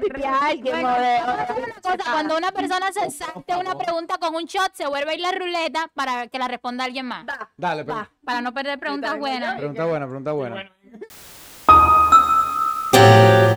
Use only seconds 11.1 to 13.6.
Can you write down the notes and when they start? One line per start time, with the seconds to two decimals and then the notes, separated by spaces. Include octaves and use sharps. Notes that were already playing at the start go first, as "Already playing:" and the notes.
11.69 D#6
12.12 E6
12.93 A2 F3 F#3 G4